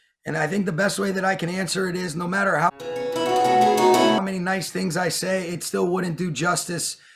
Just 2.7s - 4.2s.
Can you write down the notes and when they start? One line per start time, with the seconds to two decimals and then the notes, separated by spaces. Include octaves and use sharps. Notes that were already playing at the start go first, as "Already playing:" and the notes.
Already playing: C#3
2.80 E3
2.96 C#4
3.12 E3 E4
3.26 C#3 F#4
3.36 G#4
3.44 A3 F#4 A4
3.61 A3 E4 G#4
3.77 C#3 D#4 F#4
3.94 A3 C#4 E4